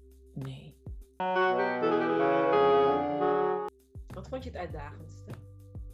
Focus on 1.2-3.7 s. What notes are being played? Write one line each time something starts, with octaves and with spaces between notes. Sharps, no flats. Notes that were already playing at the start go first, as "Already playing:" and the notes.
Already playing: F#3
F#4
B2
G4
E3 A4
G#4
G4
G#4
C#3
F2 G#4
D3
F#3 G#4